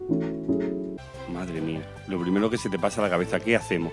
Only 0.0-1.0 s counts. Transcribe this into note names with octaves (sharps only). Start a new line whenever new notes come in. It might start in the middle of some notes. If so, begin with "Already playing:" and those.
Already playing: F#4
E3 A3 C#4 E4
F#3 A3 C#4 E4 G#4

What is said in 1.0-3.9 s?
Madre mía, lo primero que se te pasa a la cabeza, ¿qué hacemos?